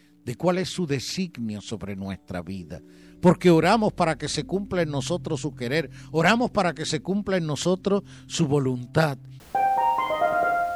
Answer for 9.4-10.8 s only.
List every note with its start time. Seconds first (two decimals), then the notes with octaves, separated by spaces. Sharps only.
9.55 C5 G5
9.77 C5 A#5
9.98 D#4 C6
10.10 D#5
10.21 D#4 F5
10.32 F5
10.43 C5 F5